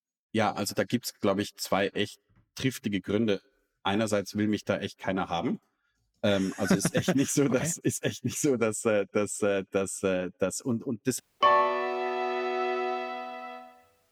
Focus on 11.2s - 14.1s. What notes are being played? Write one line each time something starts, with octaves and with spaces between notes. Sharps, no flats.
B3 F#4 D5 E5 A5 C#6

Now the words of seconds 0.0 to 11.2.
Ja, also da gibt's, glaube ich, zwei echt triftige Gründe. Einerseits will mich da echt keiner haben. Ähm, also ist echt nicht so, okay. dass ist echt nicht so, dass äh, dass äh, dass äh, das und und das